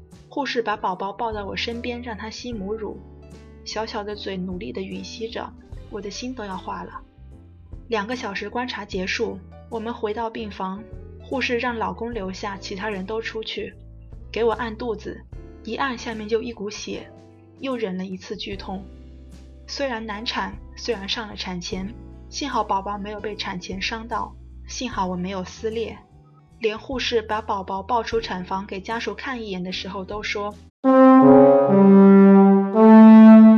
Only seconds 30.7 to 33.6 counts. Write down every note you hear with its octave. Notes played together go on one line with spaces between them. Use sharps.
C4
C#3
G3
A3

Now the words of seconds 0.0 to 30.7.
护士把宝宝抱到我身边，让他吸母乳，小小的嘴努力地吮吸着，我的心都要化了。两个小时观察结束，我们回到病房，护士让老公留下，其他人都出去，给我按肚子，一按下面就一股血，又忍了一次剧痛。虽然难产，虽然上了产钳，幸好宝宝没有被产钳伤到，幸好我没有撕裂。连护士把宝宝抱出产房给家属看一眼的时候，都说